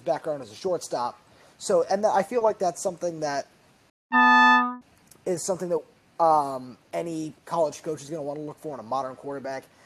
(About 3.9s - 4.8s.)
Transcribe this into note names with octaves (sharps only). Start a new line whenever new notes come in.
B3 A5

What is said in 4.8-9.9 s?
is something that um, any college coach is going to want to look for in a modern quarterback